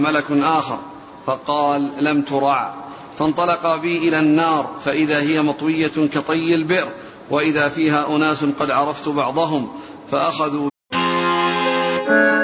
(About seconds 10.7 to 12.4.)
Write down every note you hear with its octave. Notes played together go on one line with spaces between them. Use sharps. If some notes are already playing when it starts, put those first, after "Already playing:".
F2 F3 C4 F4 G#4 C6
C5
A3 D4 C#5 F#6